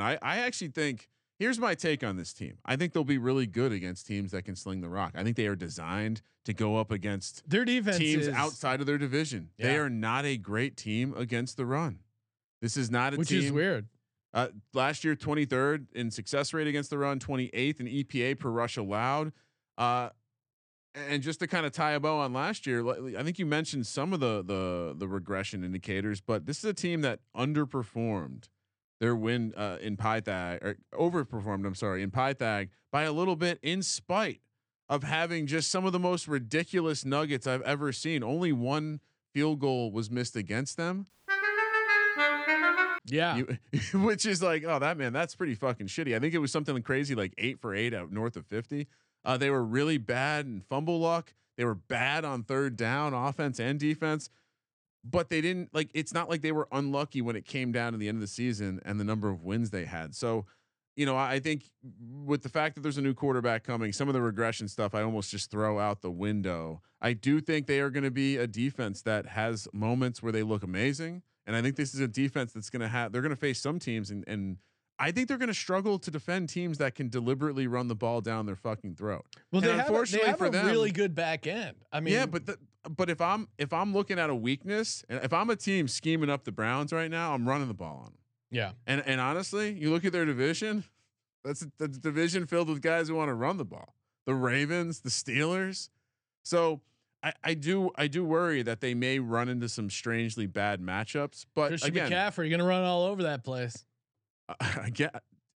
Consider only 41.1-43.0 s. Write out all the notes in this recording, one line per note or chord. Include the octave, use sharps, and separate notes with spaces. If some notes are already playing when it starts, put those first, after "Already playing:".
G4
G#4
A4
A4
G#4
D4
D#4
F4
F#4